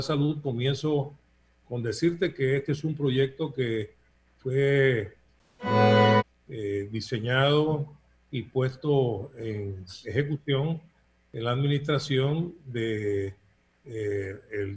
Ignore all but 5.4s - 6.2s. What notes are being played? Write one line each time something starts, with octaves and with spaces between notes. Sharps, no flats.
A2 G#3 B3 F#4 B4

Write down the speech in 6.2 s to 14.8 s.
eh, diseñado y puesto en ejecución en la administración de eh, el